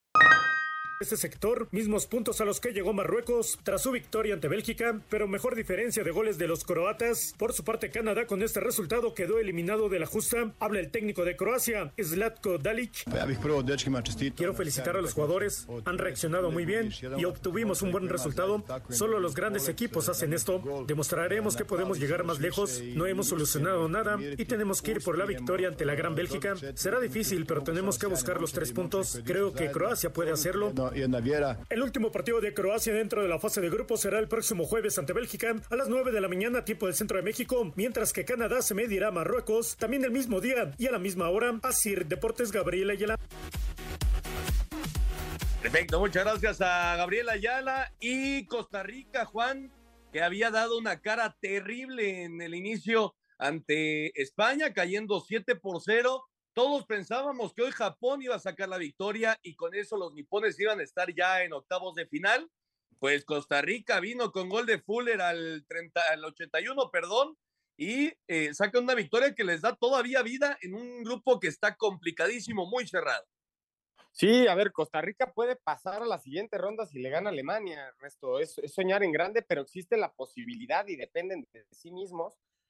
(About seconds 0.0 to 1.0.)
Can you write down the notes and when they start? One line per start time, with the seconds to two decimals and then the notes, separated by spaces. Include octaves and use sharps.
0.15 D#6
0.21 A#6
0.26 D#6
0.31 G6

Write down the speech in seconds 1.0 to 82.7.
este sector, mismos puntos a los que llegó Marruecos tras su victoria ante Bélgica, pero mejor diferencia de goles de los croatas. Por su parte, Canadá con este resultado quedó eliminado de la justa. Habla el técnico de Croacia, Zlatko Dalic. Quiero felicitar a los jugadores, han reaccionado muy bien y obtuvimos un buen resultado. Solo los grandes equipos hacen esto. Demostraremos que podemos llegar más lejos. No hemos solucionado nada y tenemos que ir por la victoria ante la Gran Bélgica. Será difícil, pero tenemos que buscar los tres puntos. Creo que Croacia puede hacerlo. El último partido de Croacia dentro de la fase de grupo será el próximo jueves ante Bélgica a las 9 de la mañana, tiempo del centro de México, mientras que Canadá se medirá a Marruecos también el mismo día y a la misma hora. Así, Deportes Gabriela Ayala. Perfecto, muchas gracias a Gabriela Ayala y Costa Rica, Juan, que había dado una cara terrible en el inicio ante España, cayendo 7 por 0. Todos pensábamos que hoy Japón iba a sacar la victoria y con eso los nipones iban a estar ya en octavos de final. Pues Costa Rica vino con gol de Fuller al, 30, al 81, perdón, y eh, una victoria que les da todavía vida en un grupo que está complicadísimo, muy cerrado. Sí, a ver, Costa Rica puede pasar a la siguiente ronda si le gana Alemania, Ernesto. Es, es soñar en grande, pero existe la posibilidad y dependen de sí mismos.